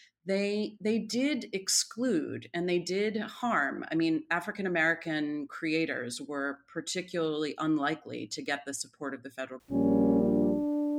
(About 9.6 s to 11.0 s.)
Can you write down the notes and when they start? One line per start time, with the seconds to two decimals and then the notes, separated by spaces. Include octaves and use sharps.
9.71 A#1 A#2 G3 C#4
10.25 D4